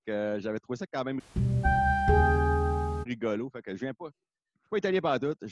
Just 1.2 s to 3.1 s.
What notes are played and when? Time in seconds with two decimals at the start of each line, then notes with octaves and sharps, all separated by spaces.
1.36 D#1 B2 G3
1.65 D2 C3 G5
2.08 D#2 C#3 G#4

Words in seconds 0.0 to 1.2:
que euh, j'avais trouvé ça quand même